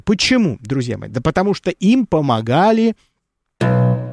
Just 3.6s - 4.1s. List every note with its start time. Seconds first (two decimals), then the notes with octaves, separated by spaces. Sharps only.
3.61 B1